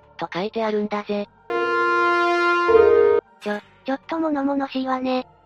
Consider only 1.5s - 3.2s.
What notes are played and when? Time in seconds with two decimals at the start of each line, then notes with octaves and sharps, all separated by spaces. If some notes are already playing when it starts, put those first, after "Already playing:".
Already playing: F4 A#4 B4
2.68 A#4
2.75 D#4 G#4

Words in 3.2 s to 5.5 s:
ちょ、ちょっと物々しいわね。